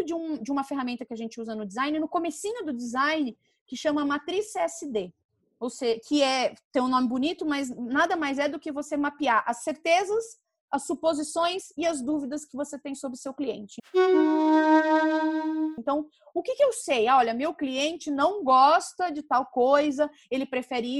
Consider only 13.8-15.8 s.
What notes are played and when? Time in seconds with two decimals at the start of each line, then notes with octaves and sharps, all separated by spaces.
13.94 F#4
14.13 D#4